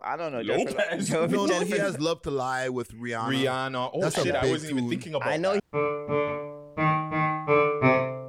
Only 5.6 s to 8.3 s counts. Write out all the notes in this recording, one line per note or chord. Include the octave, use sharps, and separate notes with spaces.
D3
D3
D#3
D#3
D3
C3